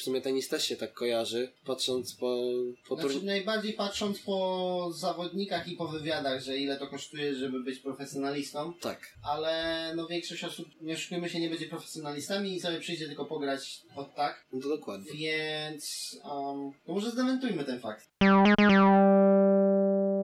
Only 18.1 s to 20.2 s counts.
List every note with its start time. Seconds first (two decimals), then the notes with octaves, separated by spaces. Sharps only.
18.21 G3
18.45 G#3
18.58 G#3
18.69 G3